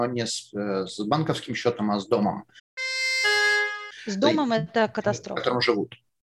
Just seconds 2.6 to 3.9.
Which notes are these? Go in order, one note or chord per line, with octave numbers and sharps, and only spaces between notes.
C5
G#4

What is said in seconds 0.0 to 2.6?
не с, э, с банковским счетом, а с домом.